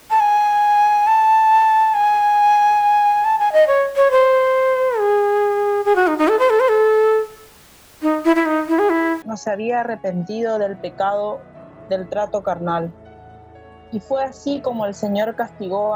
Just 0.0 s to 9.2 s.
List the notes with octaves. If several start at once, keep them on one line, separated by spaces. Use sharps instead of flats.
A5
G#5
A5
G#5
A5
G#5
D#5
C#5
C#5
C5
G#4
G#4
F#4
D#4
D#4
A4
C5
A4
C5
A4
D#4
E4
E4
D#4
E4
G#4
E4